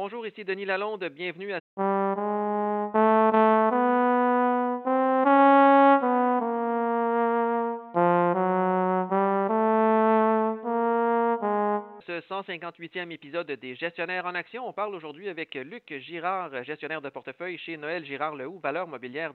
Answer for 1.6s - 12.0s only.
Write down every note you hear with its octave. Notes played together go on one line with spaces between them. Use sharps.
G3
G#3
A3
A3
B3
C4
C#4
B3
A#3
F3
F#3
G3
A3
A#3
G#3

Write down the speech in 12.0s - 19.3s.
ce 158e épisode des Gestionnaires en action. On parle aujourd'hui avec Luc Girard, gestionnaire de portefeuille chez Noël Girard Lehoux, valeur mobilière